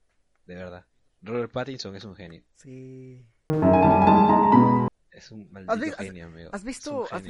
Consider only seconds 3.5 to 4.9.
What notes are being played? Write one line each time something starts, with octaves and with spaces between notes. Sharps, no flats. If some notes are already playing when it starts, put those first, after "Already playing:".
Already playing: D#3
F#2
G#5
G3 A5
G#5
G#5
G#3 A5
G#3 A#5
A#5
B2 B5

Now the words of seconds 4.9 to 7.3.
Es un ¿Has, maldito has- genio, amigo. has visto, un ¿Has genio.